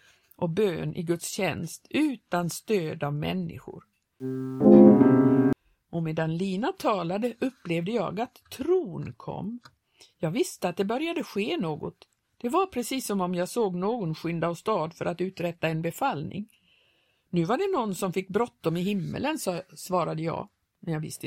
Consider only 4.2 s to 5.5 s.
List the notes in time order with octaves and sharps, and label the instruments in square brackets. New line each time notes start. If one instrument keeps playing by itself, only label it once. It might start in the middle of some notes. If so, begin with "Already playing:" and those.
Already playing: [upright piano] C3
[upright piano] D3 [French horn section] G#3 C4 F4
[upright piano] C#3
B2
C3